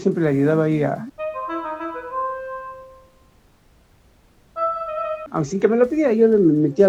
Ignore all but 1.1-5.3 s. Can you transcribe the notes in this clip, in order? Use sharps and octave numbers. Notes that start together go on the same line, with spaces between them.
D#5
C5
E4
D#4
E4
B4
C5
E5
E5
D#5
E5
D#5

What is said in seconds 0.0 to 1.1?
siempre le ayudaba ahí, a,